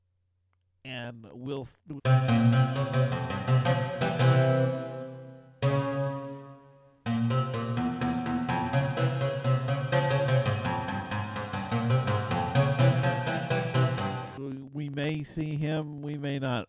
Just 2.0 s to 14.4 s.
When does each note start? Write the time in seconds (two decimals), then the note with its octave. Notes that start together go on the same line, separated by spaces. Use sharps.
2.05 C3
2.28 A#2
2.52 C3
2.76 C#3
2.93 C3
3.12 F2
3.30 G2
3.48 C3
3.65 C#3 F3
4.01 E3 G3
4.19 C3 E3
5.62 C#3
7.06 A#2
7.30 C3
7.54 A#2
7.77 E2
8.01 E2
8.26 E2
8.49 F2
8.73 C#3
8.97 C3 E3
9.21 C#3
9.44 C3
9.68 C#3
9.92 C#3 F3
10.10 C#3
10.28 C3
10.46 G#2
10.65 F2
10.88 G2
11.11 G#2
11.36 G#2
11.53 G2
11.72 A#2
11.90 C3
12.07 G#2
12.31 F2
12.55 C#3
12.79 C3 E3
13.03 C#3 F3
13.27 E3 G3
13.50 E3 G3
13.74 C3 E3
13.98 G2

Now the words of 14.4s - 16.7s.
we may see him, we may not.